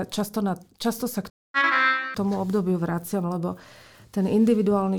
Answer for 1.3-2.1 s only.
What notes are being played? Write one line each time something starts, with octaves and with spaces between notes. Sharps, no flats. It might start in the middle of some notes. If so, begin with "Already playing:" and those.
C#4
E4
C4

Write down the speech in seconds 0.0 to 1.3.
často, na, často sa k